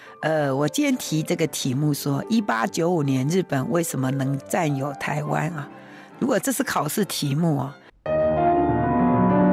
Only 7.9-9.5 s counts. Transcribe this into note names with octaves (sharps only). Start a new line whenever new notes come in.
D#2 D#5
D#2
D#2 F4 F5
D3
B2
B3
F#3
B2
D4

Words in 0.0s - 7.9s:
呃，我今天提这个题目说，一八九五年日本为什么能占有台湾啊？如果这是考试题目啊，